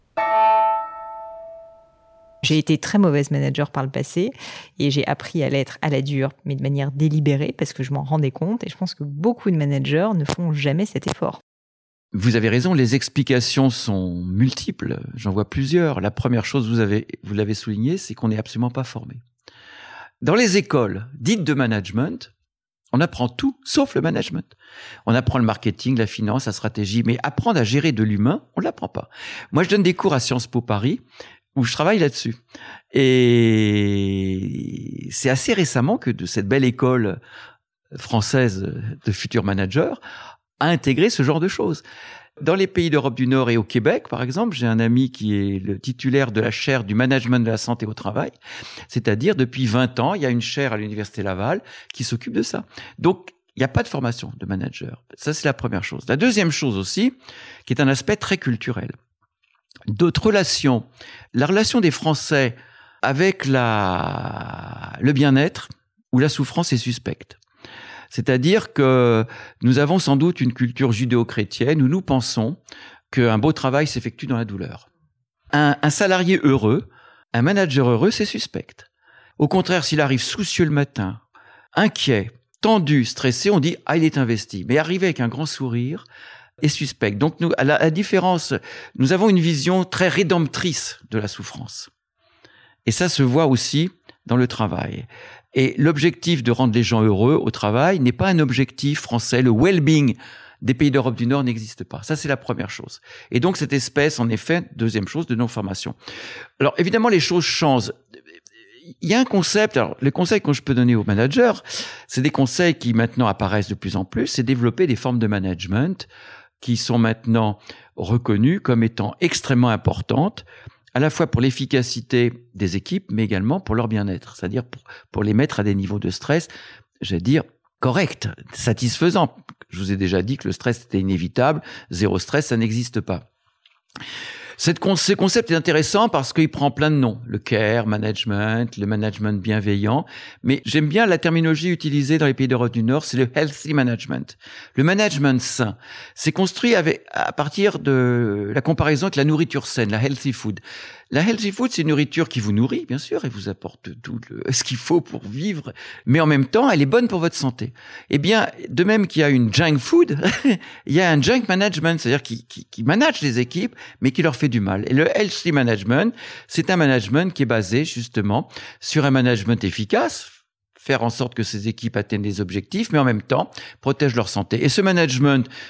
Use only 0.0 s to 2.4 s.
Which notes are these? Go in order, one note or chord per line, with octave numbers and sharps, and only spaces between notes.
E5 A5 D6 A#6 C#7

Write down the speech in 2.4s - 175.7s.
j'ai été très mauvaise manager par le passé et j'ai appris à l'être à la dure, mais de manière délibérée parce que je m'en rendais compte et je pense que beaucoup de managers ne font jamais cet effort. Vous avez raison, les explications sont multiples. J'en vois plusieurs. La première chose, vous avez, vous l'avez souligné, c'est qu'on n'est absolument pas formé. Dans les écoles dites de management, on apprend tout sauf le management. On apprend le marketing, la finance, la stratégie, mais apprendre à gérer de l'humain, on l'apprend pas. Moi, je donne des cours à Sciences Po Paris où je travaille là-dessus. Et c'est assez récemment que de cette belle école française de futurs managers a intégré ce genre de choses. Dans les pays d'Europe du Nord et au Québec, par exemple, j'ai un ami qui est le titulaire de la chaire du management de la santé au travail. C'est-à-dire, depuis 20 ans, il y a une chaire à l'Université Laval qui s'occupe de ça. Donc, il n'y a pas de formation de manager. Ça, c'est la première chose. La deuxième chose aussi, qui est un aspect très culturel. D'autres relations. La relation des Français avec le bien-être ou la souffrance est suspecte. C'est-à-dire que nous avons sans doute une culture judéo-chrétienne où nous pensons qu'un beau travail s'effectue dans la douleur. Un, salarié heureux, un manager heureux, c'est suspect. Au contraire, s'il arrive soucieux le matin, inquiet, tendu, stressé, on dit ah il est investi. Mais arriver avec un grand sourire est suspect. Donc nous, à la différence, nous avons une vision très rédemptrice de la souffrance. Et ça se voit aussi dans le travail. Et l'objectif de rendre les gens heureux au travail n'est pas un objectif français. Le well-being des pays d'Europe du Nord n'existe pas. Ça, c'est la première chose. Et donc, cette espèce, en effet, deuxième chose, de non-formation. Alors, évidemment, les choses changent. Il y a un concept, alors les conseils que je peux donner aux managers, c'est des conseils qui maintenant apparaissent de plus en plus, c'est développer des formes de management qui sont maintenant reconnues comme étant extrêmement importantes, à la fois pour l'efficacité des équipes, mais également pour leur bien-être, c'est-à-dire pour, pour, les mettre à des niveaux de stress, j'allais dire, corrects, satisfaisants. Je vous ai déjà dit que le stress était inévitable, zéro stress, ça n'existe pas. Cette, ce concept est intéressant parce qu'il prend plein de noms. Le care, management, le management bienveillant. Mais j'aime bien la terminologie utilisée dans les pays d'Europe du Nord, c'est le healthy management. Le management sain. C'est construit à partir de la comparaison avec la nourriture saine, la healthy food. La healthy food, c'est une nourriture qui vous nourrit, bien sûr, et vous apporte tout le, ce qu'il faut pour vivre, mais en même temps, elle est bonne pour votre santé. Eh bien, de même qu'il y a une junk food, il y a un junk management, c'est-à-dire qui, qui, qui manage les équipes, mais qui leur fait du mal. Et le healthy management, c'est un management qui est basé justement sur un management efficace, faire en sorte que ces équipes atteignent des objectifs, mais en même temps protègent leur santé. Et ce management